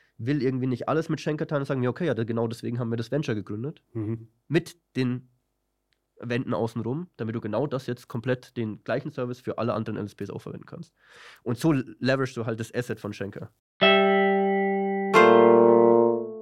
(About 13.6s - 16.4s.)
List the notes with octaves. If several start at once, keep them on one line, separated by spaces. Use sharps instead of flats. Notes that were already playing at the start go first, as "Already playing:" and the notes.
G3 E5
A#2 A3 F4 C5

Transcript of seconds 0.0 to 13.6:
will irgendwie nicht alles mit Schenker teilen. Und sagen wir, okay, ja, genau deswegen haben wir das Venture gegründet. Mhm. Mit den Wänden außenrum, damit du genau das jetzt komplett den gleichen Service für alle anderen LSPs auch verwenden kannst. Und so leveragest du halt das Asset von Schenker.